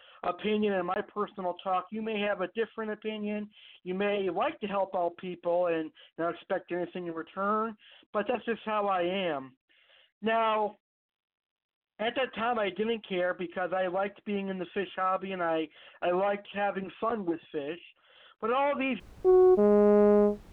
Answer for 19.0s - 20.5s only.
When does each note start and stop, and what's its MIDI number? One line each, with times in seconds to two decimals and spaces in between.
19.25 19.56 66
19.58 20.30 56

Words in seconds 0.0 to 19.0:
opinion and my personal talk. You may have a different opinion. You may like to help out people and not expect anything in return, but that's just how I am. Now, at that time I didn't care because I liked being in the fish hobby and I I liked having fun with fish. But all these